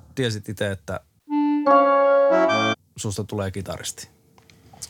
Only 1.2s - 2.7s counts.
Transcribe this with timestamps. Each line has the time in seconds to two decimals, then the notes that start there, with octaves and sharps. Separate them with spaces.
1.30 D4
1.66 C#4 C#5 F5
2.31 F#3 E4
2.49 A2 D6 G6